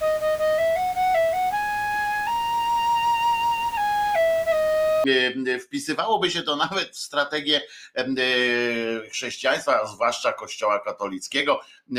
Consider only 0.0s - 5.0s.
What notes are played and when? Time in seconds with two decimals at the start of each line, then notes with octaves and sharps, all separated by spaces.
0.01 D#5
0.20 D#5
0.38 D#5
0.58 E5
0.75 F#5
0.95 F#5
1.14 E5
1.32 F#5
1.51 G#5
2.27 A#5
3.71 A#5
3.77 G#5
4.15 E5
4.45 E5
4.51 D#5